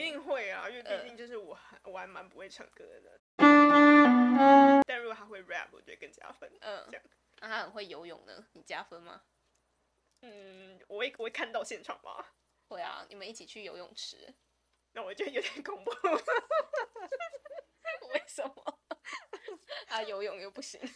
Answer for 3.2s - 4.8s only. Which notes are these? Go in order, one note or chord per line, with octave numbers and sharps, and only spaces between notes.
D4
D4
B3
C#4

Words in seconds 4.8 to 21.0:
但如果他会 rap，我觉得更加分。嗯，这样。那他很会游泳呢？你加分吗？嗯，我会我会看到现场吗？会啊，你们一起去游泳池。那我觉得有点恐怖，为什么？他游泳又不行？